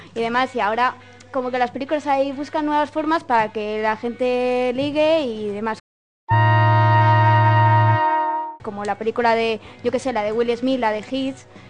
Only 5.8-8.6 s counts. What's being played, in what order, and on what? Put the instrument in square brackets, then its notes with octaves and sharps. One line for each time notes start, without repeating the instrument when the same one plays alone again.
[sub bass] A2 [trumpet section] D#4 F4 A#5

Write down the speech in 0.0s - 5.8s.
y demás, y ahora como que las películas ahí buscan nuevas formas para que la gente ligue y demás,